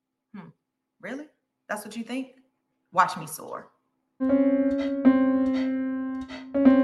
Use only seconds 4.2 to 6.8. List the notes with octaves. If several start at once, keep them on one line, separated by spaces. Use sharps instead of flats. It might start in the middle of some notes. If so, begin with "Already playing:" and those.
Already playing: C4
C#4
C4
C#4
C4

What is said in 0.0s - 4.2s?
Hmm. Really? That's what you think? Watch me soar.